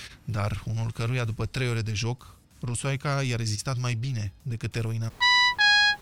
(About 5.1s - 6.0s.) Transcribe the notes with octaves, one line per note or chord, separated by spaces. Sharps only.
B5
G#5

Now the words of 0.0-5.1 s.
dar unul căruia după trei ore de joc, Rusoaica i-a rezistat mai bine decât eroina